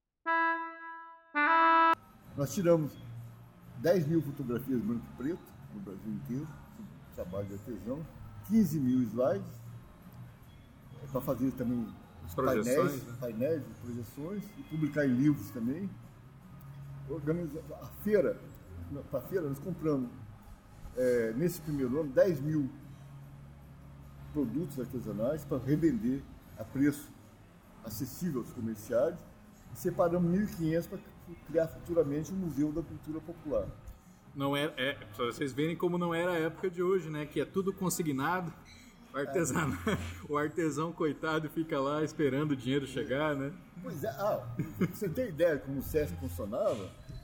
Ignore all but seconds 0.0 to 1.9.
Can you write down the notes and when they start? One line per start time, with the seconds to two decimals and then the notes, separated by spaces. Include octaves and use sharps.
0.27 E4
1.36 D4
1.47 E4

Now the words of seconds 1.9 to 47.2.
Nós tiramos 10 mil fotografias branco e preto no Brasil inteiro, trabalho de artesão, 15 mil slides, para fazer também As painéis, né? painéis e projeções, e publicar em livros também. Organiza a feira, para a feira nós compramos, é, nesse primeiro ano, 10 mil produtos artesanais para revender a preço acessível aos comerciários e separamos 1.500 para criar futuramente um museu da cultura popular. Não é, é para vocês verem como não era a época de hoje, né? Que é tudo consignado. O, artesano, o artesão, coitado, fica lá esperando o dinheiro chegar, né? Pois é, ah, você tem ideia de como o SESC funcionava?